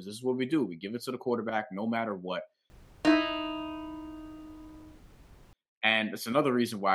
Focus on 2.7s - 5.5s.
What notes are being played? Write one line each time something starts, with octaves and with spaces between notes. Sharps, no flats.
D#4 E4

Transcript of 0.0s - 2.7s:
this is what we do. We give it to the quarterback no matter what.